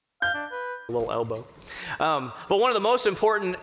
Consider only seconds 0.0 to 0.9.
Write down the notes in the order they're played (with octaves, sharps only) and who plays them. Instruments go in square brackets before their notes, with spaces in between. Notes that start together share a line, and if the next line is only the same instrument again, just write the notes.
[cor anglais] F5 [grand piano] G6
[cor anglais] D4
B4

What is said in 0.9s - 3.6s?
little elbow. Um, but one of the most important